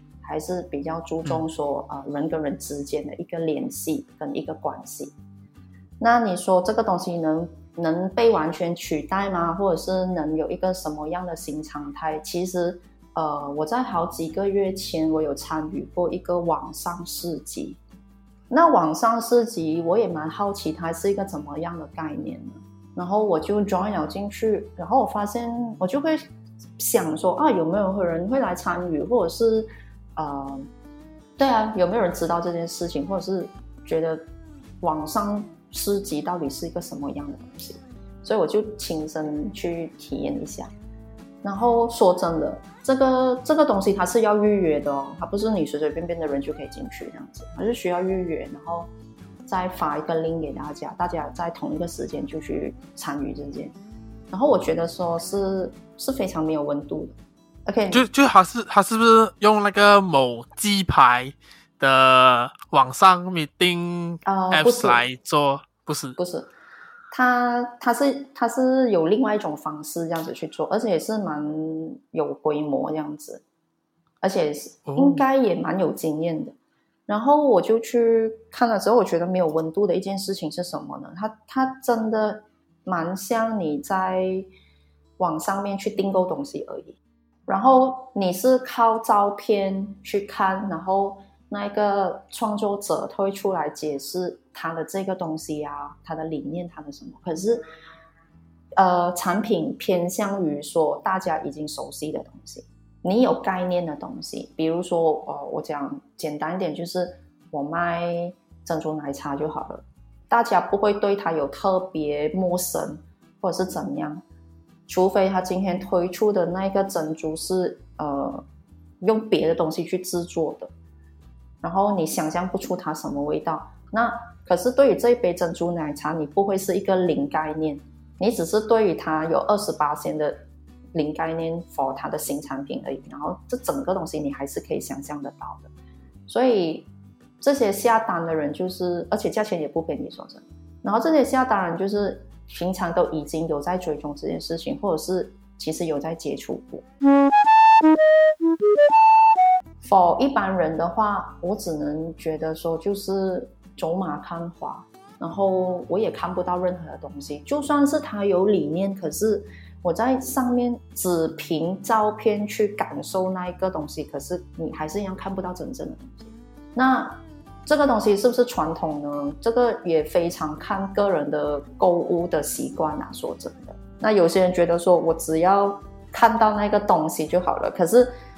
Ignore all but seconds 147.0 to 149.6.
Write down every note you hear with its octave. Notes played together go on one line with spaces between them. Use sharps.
C#4
G#5
A5
D#4
D#5
E4
G#4
D5
A5
F#5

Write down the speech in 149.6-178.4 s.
for 一般人的话，我只能觉得说就是。走马看花，然后我也看不到任何的东西。就算是他有理念，可是我在上面只凭照片去感受那一个东西，可是你还是一样看不到真正的东西。那这个东西是不是传统呢？这个也非常看个人的购物的习惯啊。说真的，那有些人觉得说我只要看到那个东西就好了，可是。